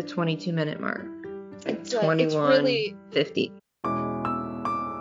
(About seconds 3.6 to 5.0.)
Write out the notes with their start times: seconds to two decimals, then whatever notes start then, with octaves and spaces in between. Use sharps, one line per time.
3.84 E2 B2 G#3 C#4 E4 D6
4.25 E6
4.65 D6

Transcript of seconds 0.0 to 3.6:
22 minute mark. It's, uh, 21, it's really 50.